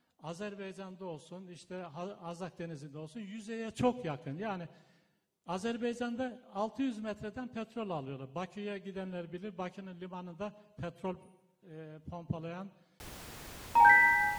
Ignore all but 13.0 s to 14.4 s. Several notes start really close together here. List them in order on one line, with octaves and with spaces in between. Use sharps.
A#5 G#5 G6 B6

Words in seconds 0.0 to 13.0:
Azerbaycan'da olsun, işte Azak Denizi'nde olsun yüzeye çok yakın. Yani Azerbaycan'da 600 metreden petrol alıyorlar. Bakü'ye gidenler bilir. Bakü'nün limanında petrol e, pompalayan